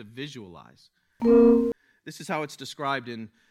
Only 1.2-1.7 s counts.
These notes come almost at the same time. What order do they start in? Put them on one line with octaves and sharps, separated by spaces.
A#3 A#4 C4